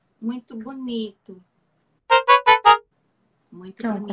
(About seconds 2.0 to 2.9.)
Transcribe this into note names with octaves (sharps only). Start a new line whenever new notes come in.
A#4 C5
B4 C#5
A4 B4
G#4 A#4